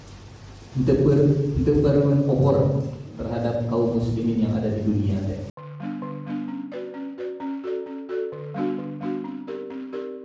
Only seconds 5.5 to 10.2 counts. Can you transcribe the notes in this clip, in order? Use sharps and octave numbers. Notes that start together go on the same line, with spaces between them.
D3
G3 B3 D4
D3
G3 B3 D4
C#4
F#4 B4 D5
C#4
F#4 B4 D5
C#4
F#4 A4 D5
C#4
F#4 A4 D5
D3
G3 B3 D4 F#4
D3
G3 B3 D4 F#4
C4
D#4 G4 A#4 D5
C4
D#4 G4 A#4 D5